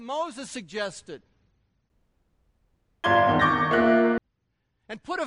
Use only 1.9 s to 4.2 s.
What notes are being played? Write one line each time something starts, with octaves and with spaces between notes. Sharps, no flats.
G1 D5 F5 C6 G#6 G7
E2 D#3
C#6 D6 G6 A6 A#6
A#3 F4 E5 F#6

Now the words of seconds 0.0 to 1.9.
Moses suggested.